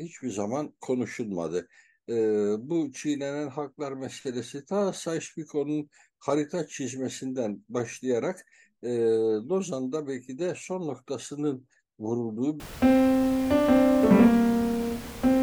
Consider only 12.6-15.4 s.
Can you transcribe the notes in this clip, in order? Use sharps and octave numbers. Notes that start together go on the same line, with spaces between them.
C4
D4
C4
A3
G3
A#3
C4